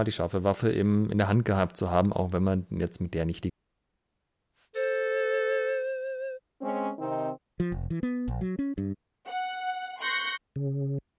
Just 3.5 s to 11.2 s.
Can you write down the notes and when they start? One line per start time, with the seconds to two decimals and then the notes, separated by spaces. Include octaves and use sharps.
4.75 A4 C5
6.62 G#3 C4 C#4
6.99 C3 D#3 C4 D#4
7.60 F3
7.72 F1
7.90 E3
8.03 B3
8.28 A#1
8.41 F#3
8.59 C#4
8.78 G2
9.27 F#5
10.01 C6 C#6 F#6 G6 A#6 C#7
10.56 C#3